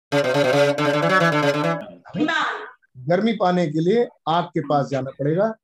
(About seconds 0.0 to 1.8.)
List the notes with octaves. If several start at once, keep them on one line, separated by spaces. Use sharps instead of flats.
C#3
B2
C#3
B2
C#3
D3
C#3
D3
E3
F#3
E3
D3
C#3
D3
E3